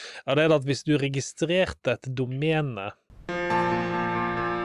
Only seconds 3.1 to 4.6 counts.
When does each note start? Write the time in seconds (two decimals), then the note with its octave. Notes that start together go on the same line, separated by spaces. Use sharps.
3.29 F3
3.50 A#2 A5
3.72 A#2
3.93 A#2
4.15 A#2
4.37 A#2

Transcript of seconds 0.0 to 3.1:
Ja, det er at hvis du registrerte et domene,